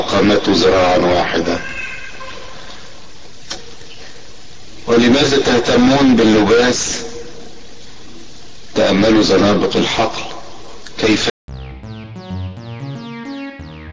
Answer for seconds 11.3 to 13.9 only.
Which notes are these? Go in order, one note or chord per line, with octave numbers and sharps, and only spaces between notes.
C2
A2
F#3
F#2
A#2
C#3
A#3
C#4
D#2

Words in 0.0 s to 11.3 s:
قامته ذراعا واحدة. ولماذا تهتمون باللباس؟ تأملوا زنابق الحقل. كيف